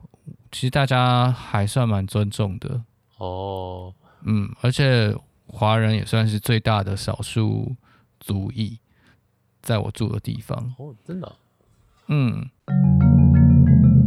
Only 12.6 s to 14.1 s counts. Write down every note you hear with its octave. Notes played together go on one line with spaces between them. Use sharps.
C#3 F#3
E2
C#3 F3 A#3
E2
C#3 F3 A#3
C3
E3 G#3
C3